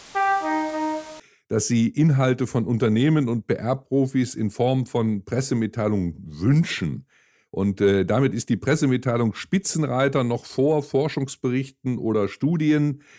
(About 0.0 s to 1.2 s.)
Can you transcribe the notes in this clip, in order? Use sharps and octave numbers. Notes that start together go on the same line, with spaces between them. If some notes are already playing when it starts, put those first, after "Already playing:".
G4
D#4
D#4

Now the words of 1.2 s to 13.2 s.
dass sie Inhalte von Unternehmen und PR-Profis in Form von Pressemitteilungen wünschen. Und äh, damit ist die Pressemitteilung Spitzenreiter noch vor Forschungsberichten oder Studien,